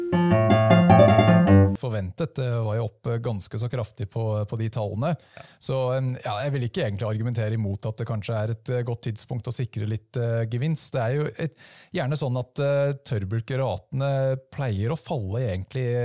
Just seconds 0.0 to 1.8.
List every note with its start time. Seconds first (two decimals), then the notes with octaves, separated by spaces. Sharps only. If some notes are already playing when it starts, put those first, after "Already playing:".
Already playing: F4
0.12 F3
0.31 A2
0.50 A2 F5
0.70 F3 F5
0.89 A2 G5
0.99 D5
1.08 A2 F5
1.18 F5
1.28 F3
1.47 G2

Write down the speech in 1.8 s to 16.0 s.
forventet. Det var jo opp eh, ganske så kraftig på, på de tallene. Ja. Så ja, jeg vil ikke egentlig argumentere imot at det kanskje er et godt tidspunkt å sikre litt uh, gevinst. Det er jo et, gjerne sånn at uh, tørrbulkeratene pleier å falle egentlig